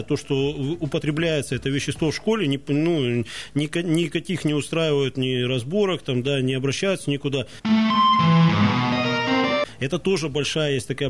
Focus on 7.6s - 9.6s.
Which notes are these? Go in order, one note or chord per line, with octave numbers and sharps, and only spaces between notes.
A3
C6
E3
G#2
B2
D#5
A#4
C4
D5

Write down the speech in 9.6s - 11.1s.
Это тоже большая есть такая